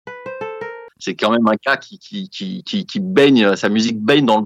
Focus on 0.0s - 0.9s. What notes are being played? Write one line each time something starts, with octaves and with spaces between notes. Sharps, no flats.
B4
C5
A4
A#4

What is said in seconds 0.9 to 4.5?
C'est quand même un qui, qui, qui, qui, qui baigne, sa musique baigne dans le